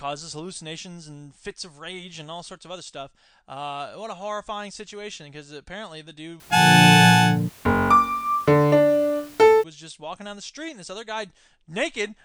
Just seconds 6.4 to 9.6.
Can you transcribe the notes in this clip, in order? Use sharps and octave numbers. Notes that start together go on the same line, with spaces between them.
A#2 D3 F3 F#5 G#5 A5
F#1
D6
D3
D4
A4